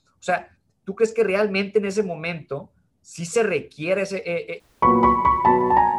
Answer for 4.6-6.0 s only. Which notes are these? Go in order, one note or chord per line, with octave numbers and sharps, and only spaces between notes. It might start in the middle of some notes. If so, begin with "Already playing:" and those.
A#2 F#3 B3 B5 C#6
B5 C#6
B5 C#6
B2 F#3 B3 A5 B5
A5
G#5 A#5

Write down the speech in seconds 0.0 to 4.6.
O sea, ¿tú crees que realmente en ese momento sí se requiere ese, e, e,